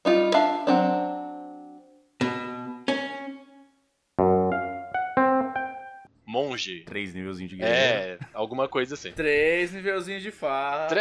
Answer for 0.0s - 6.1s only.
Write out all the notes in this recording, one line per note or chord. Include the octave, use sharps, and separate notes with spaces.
G3 D#4 F4
D4 E5 F5
F#3 C4 D4
B2
C#4
F#2
F5
F#5
C4
G5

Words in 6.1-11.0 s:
monge. Três nivelzinhos de guerreiro. É, alguma coisa assim. Três nivelzinhos de fighter.